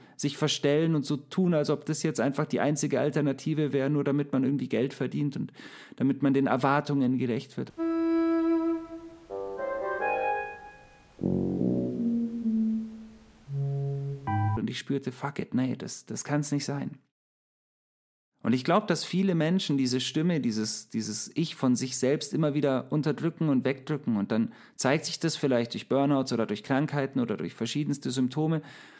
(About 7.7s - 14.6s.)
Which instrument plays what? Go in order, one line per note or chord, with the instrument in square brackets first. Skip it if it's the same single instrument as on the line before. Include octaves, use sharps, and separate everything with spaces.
[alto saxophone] E4
[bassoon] G2
[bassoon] A2 [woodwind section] C5
[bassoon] G3 [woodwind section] F#4 C5
[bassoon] G#2 [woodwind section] A#4 G5 G#5
[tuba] F#1
B1
A#3
A3
[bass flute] C#3
[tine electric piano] G#2 G5 B5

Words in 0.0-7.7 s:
Sich verstellen und so tun, als ob das jetzt einfach die einzige Alternative wäre, nur damit man irgendwie Geld verdient und damit man den Erwartungen gerecht wird.